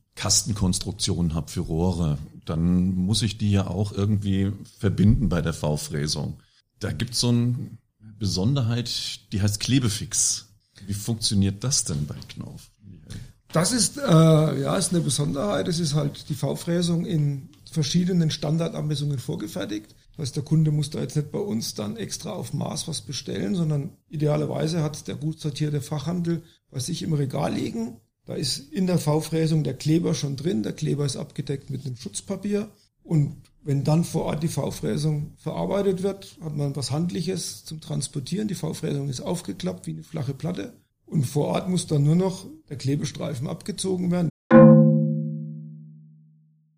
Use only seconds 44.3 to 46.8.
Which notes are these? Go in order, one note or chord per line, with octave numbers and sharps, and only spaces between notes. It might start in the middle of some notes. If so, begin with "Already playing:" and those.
D#3 A3 A#3 E4 C5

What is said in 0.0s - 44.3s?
Kastenkonstruktionen habe für Rohre, dann muss ich die ja auch irgendwie verbinden bei der V-Fräsung. Da gibt's so eine Besonderheit, die heißt Klebefix. Wie funktioniert das denn bei Knauf? Das ist, äh, ja, ist eine Besonderheit. Es ist halt die V-Fräsung in verschiedenen Standardabmessungen vorgefertigt. Das heißt, der Kunde muss da jetzt nicht bei uns dann extra auf Maß was bestellen, sondern idealerweise hat der gut sortierte Fachhandel bei sich im Regal liegen. Da ist in der V-Fräsung der Kleber schon drin. Der Kleber ist abgedeckt mit einem Schutzpapier. Und wenn dann vor Ort die V-Fräsung verarbeitet wird, hat man was Handliches zum Transportieren. Die V-Fräsung ist aufgeklappt wie eine flache Platte. Und vor Ort muss dann nur noch der Klebestreifen abgezogen werden.